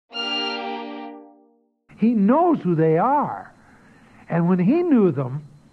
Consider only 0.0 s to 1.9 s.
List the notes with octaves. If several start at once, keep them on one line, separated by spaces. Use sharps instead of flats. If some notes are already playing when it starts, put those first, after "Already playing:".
A#3 D4 G4 F6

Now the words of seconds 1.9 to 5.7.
He knows who they are, and when he knew them,